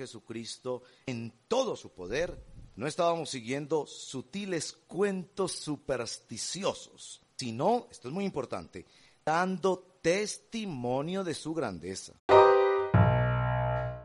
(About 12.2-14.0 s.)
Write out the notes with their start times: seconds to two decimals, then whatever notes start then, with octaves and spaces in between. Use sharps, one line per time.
12.29 G4 B4 C5 D#5 A#5 D6
12.94 B1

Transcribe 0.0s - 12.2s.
Jesucristo en todo su poder, no estábamos siguiendo sutiles cuentos supersticiosos, sino, esto es muy importante, dando testimonio de su grandeza,